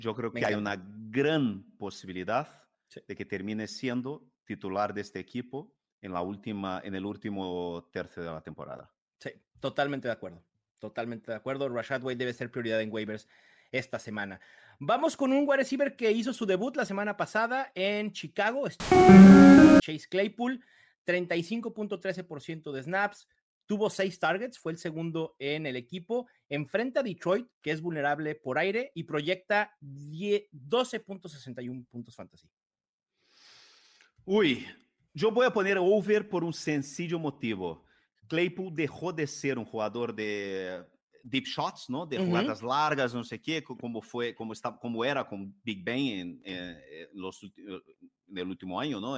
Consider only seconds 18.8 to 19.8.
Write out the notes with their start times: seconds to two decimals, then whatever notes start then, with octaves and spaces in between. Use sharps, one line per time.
18.92 F#4
19.09 G3
19.24 C#4
19.58 D#4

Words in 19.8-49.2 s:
Chase Claypool, 35.13% de snaps, tuvo seis targets, fue el segundo en el equipo, enfrenta a Detroit, que es vulnerable por aire, y proyecta 10 12.61 puntos fantasy. Uy, yo voy a poner over por un sencillo motivo. Claypool dejó de ser un jugador de deep shots, ¿no? De jugadas largas, no sé qué, co- como fue, como está, como era con Big Ben en, en- en los en el último año, ¿no?